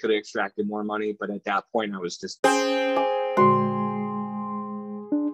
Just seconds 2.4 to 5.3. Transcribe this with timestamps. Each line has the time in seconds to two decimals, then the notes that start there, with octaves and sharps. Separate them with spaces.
2.44 C4 C#4 G#4 C5
2.96 G#5 D6
3.37 A#2 D3 G#3 F#4 C6
5.12 D4